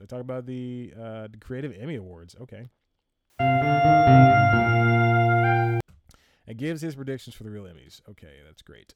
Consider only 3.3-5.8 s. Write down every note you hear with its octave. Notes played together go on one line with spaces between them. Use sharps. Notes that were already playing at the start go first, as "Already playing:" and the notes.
C3 F5
D3 F5
D#3
C3
G#2
A#2
G5